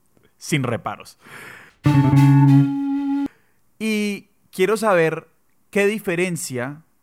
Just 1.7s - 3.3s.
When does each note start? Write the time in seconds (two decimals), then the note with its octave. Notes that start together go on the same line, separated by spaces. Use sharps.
1.85 D3 D4
1.94 C#3
2.04 C3
2.12 C#3 D4
2.48 C#4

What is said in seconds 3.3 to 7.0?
Y quiero saber qué diferencia